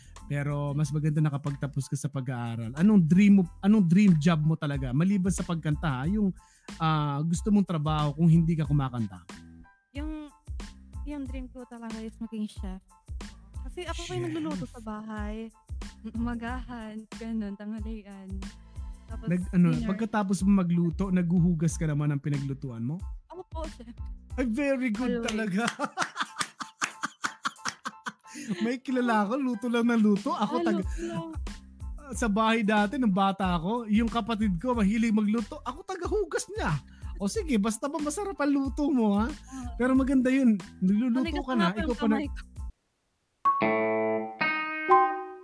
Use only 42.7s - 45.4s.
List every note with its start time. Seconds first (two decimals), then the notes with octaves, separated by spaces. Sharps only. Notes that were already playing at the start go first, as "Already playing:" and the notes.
43.45 C#6
43.62 A2
44.41 D#4
44.89 F#4 G5 C6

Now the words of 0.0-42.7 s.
Pero mas maganda na kapag tapos ka sa pag-aaral. Anong dream mo, anong dream job mo talaga? Maliban sa pagkanta, ha? yung ah, gusto mong trabaho kung hindi ka kumakanta. Yung, yung dream ko talaga is maging chef. Kasi ako yung Chef. nagluluto sa bahay. Umagahan, ganun, tanghalian. Tapos Nag, ano, dinner. pagkatapos mo magluto, naguhugas ka naman ng pinaglutuan mo? Ako po, chef. Ay, very good Always. talaga. May kilala ako, luto lang ng luto. Ako Ano taga, sa bahay dati nung bata ako, yung kapatid ko mahilig magluto, ako tagahugas niya. O sige, basta ba masarap ang luto mo ha? Pero maganda yun. Niluluto ka na ikaw pa na.